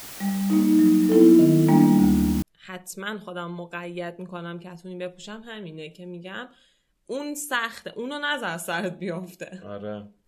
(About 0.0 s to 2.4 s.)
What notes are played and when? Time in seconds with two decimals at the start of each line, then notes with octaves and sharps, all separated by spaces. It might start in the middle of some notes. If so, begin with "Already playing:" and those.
0.20 G3
0.50 A#3 D#4
0.79 F#3
1.09 B3 E4 A4
1.39 D#3
1.69 G3 A#3 D4
1.99 D2